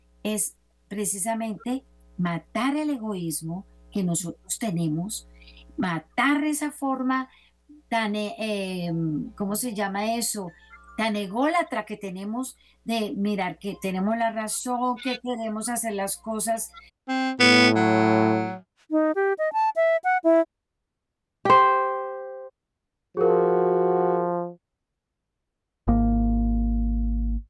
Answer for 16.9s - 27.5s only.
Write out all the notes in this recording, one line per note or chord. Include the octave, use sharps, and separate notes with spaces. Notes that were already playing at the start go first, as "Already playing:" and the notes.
C4
A2 B3
F#3
D#4
G4
D#5
A5
E5
F#5
E4
G4 C5
F3 F#4 G#4 A#4
G#1 A#3